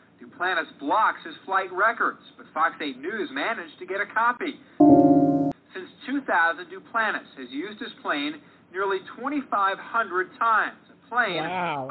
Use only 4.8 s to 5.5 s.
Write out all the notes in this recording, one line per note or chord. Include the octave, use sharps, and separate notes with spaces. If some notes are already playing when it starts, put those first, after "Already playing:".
Already playing: D4 D#4 F4
C#4